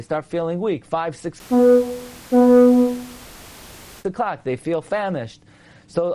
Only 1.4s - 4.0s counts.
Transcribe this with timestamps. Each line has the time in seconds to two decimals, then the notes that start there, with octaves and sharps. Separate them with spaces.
1.50 B3
2.32 B3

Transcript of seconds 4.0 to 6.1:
o'clock, they feel famished. So